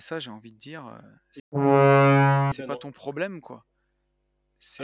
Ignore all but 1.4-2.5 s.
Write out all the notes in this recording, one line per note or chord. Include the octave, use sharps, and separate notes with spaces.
C#3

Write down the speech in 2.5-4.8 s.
c'est ben pas non. ton problème, quoi. C'est